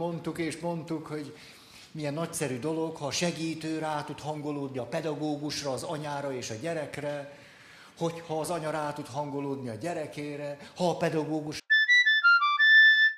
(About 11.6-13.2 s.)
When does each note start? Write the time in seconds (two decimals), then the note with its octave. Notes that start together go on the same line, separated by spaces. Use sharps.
11.70 A6
11.88 B6
12.05 A6
12.23 F6
12.41 D6
12.59 A6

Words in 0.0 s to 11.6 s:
mondtuk és mondtuk, hogy milyen nagyszerű dolog, ha a segítő rá tud hangolódni a pedagógusra, az anyára és a gyerekre, hogyha az anya rá tud hangolódni a gyerekére, ha a pedagógus